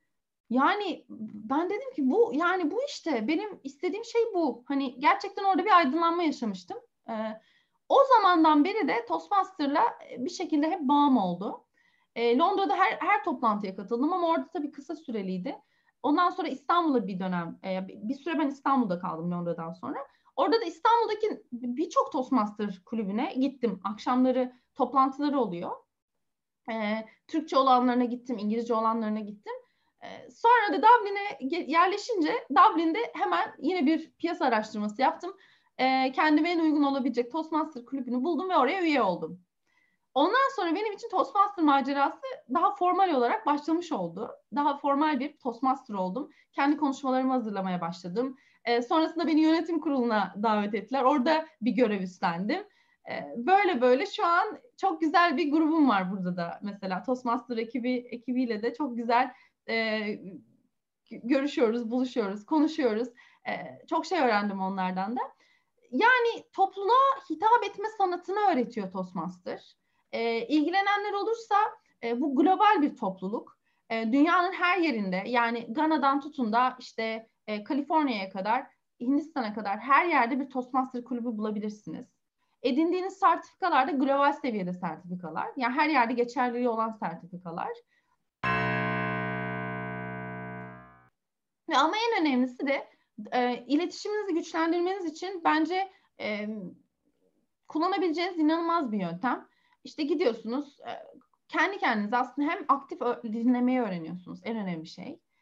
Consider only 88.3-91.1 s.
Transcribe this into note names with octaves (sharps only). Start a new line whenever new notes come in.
B1 C6 G#6 A#6 E7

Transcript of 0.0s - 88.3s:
Yani ben dedim ki bu yani bu işte benim istediğim şey bu. Hani gerçekten orada bir aydınlanma yaşamıştım. E, o zamandan beri de Toastmaster'la bir şekilde hep bağım oldu. E, Londra'da her, her toplantıya katıldım ama orada tabii kısa süreliydi. Ondan sonra İstanbul'a bir dönem, e, bir süre ben İstanbul'da kaldım Londra'dan sonra. Orada da İstanbul'daki birçok Toastmaster kulübüne gittim. Akşamları toplantıları oluyor. E, Türkçe olanlarına gittim, İngilizce olanlarına gittim. E, sonra da Dublin'e yerleşince Dublin'de hemen yine bir piyasa araştırması yaptım. E, kendime en uygun olabilecek Toastmaster kulübünü buldum ve oraya üye oldum. Ondan sonra benim için Toastmaster macerası daha formal olarak başlamış oldu. Daha formal bir Toastmaster oldum. Kendi konuşmalarımı hazırlamaya başladım. E, sonrasında beni yönetim kuruluna davet ettiler. Orada bir görev üstlendim. E, böyle böyle şu an çok güzel bir grubum var burada da. Mesela Toastmaster ekibi ekibiyle de çok güzel e, görüşüyoruz, buluşuyoruz, konuşuyoruz. E, çok şey öğrendim onlardan da. Yani topluluğa hitap etme sanatını öğretiyor Toastmaster. E, ilgilenenler olursa e, bu global bir topluluk. E, dünyanın her yerinde yani Gana'dan tutun da işte e, Kaliforniya'ya kadar Hindistan'a kadar her yerde bir Toastmaster kulübü bulabilirsiniz. Edindiğiniz sertifikalar da global seviyede sertifikalar. Yani her yerde geçerliliği olan sertifikalar.